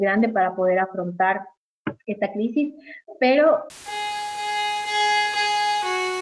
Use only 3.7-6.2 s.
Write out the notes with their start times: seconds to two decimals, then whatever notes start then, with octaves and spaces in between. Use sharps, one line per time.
3.87 G#4
4.36 G#4
4.86 G#4
5.35 G#4
5.84 F#4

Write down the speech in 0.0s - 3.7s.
grande para poder afrontar esta crisis, pero